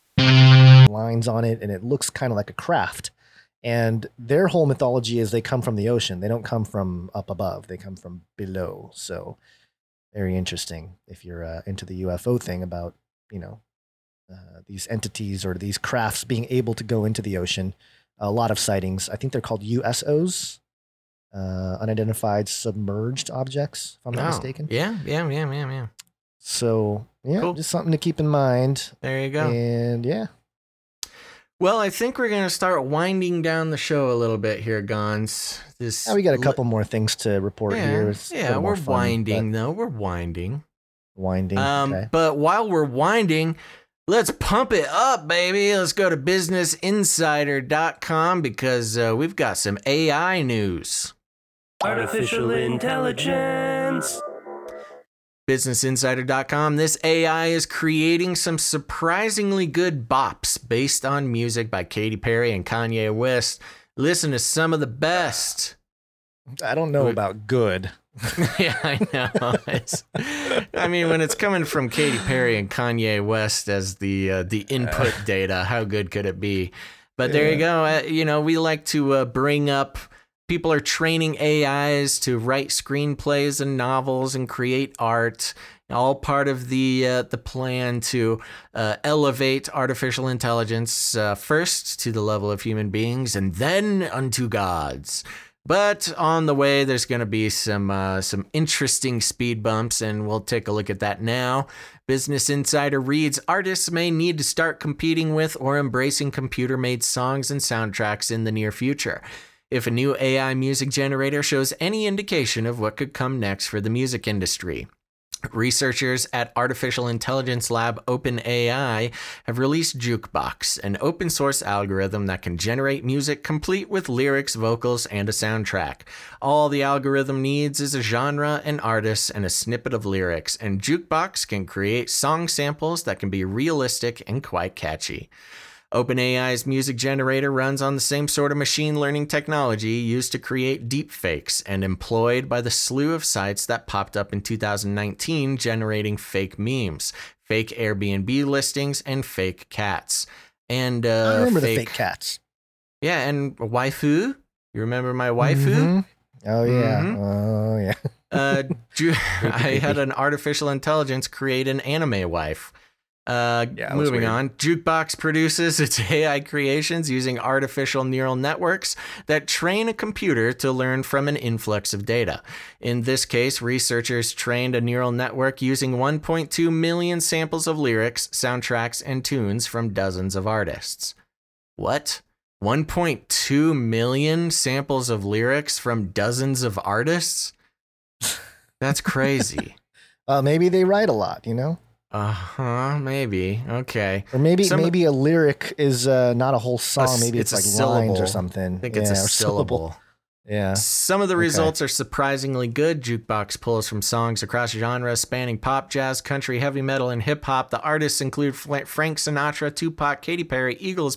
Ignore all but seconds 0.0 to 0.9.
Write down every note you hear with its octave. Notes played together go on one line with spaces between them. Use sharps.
C3